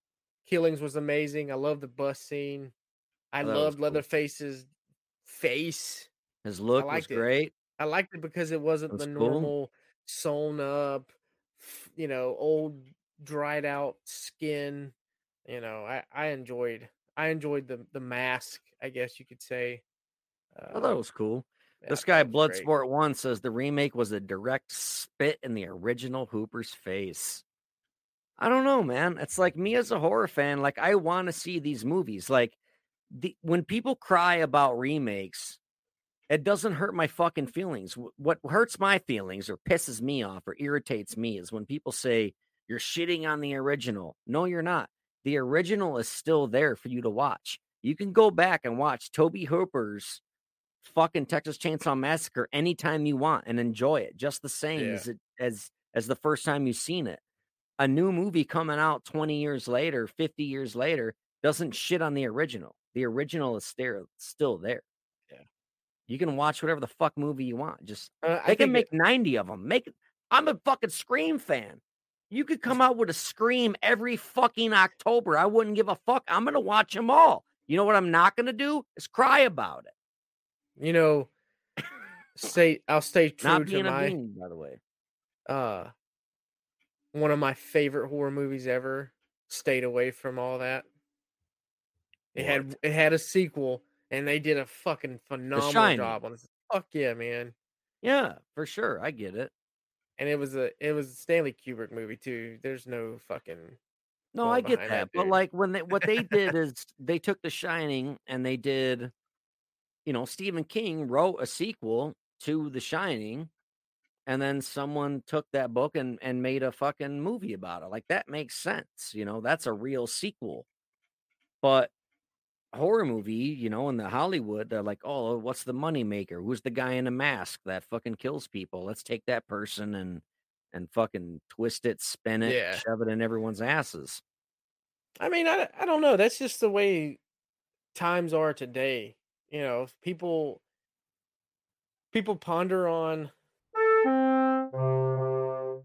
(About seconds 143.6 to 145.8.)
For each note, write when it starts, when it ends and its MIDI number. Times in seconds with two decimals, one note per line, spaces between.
143.75 144.03 69
144.05 144.63 60
144.73 145.13 48
145.17 145.74 48